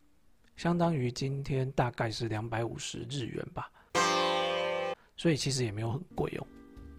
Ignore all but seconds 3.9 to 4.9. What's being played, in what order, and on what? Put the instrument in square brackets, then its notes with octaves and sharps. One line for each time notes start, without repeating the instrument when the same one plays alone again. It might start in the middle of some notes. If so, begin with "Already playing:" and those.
[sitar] G2 F3 C5